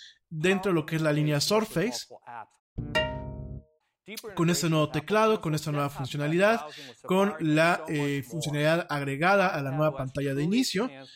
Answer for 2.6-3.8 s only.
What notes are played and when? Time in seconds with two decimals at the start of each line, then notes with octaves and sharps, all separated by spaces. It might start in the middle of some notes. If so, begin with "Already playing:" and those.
2.78 A1 A#2 D3
2.95 G#1 C#2 C3 A#4 D#5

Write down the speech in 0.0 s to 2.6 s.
dentro de lo que es la línea Surface